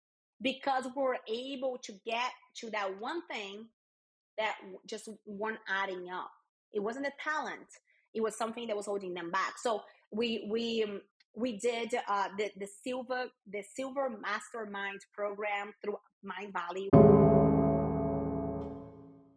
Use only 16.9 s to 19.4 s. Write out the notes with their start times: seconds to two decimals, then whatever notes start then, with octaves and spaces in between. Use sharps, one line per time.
16.93 D#1 A1 G#3